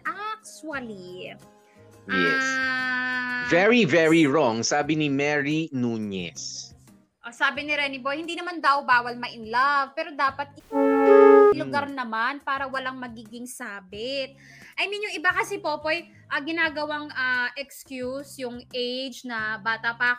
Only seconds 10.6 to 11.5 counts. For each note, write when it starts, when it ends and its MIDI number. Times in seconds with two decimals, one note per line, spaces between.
10.73 11.41 61
10.73 11.41 69
11.06 11.50 68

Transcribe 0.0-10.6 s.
Actually, Yes. ah, Very, very wrong, sabi ni Mary Nunez. Oh, sabi ni Renny Boy, hindi naman daw bawal ma-in love, pero dapat Mm.